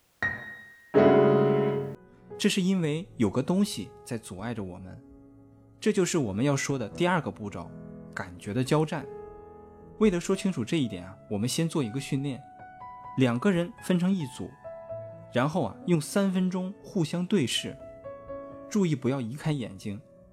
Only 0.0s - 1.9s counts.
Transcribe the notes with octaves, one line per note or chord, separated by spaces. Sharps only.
A#6
G2 C#3 G#3 A3 E4 F#4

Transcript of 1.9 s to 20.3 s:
这是因为有个东西在阻碍着我们，这就是我们要说的第二个步骤：感觉的交战。为了说清楚这一点啊，我们先做一个训练，两个人分成一组，然后啊用三分钟互相对视，注意不要移开眼睛，